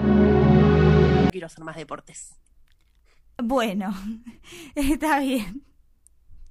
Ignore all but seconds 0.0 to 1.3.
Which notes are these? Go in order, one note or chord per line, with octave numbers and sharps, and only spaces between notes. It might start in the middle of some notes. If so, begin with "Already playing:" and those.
Already playing: D#2 C#3 G#3 F#4
D#2 D#3 G#3 F#4
F2 C#3 F#3 F#4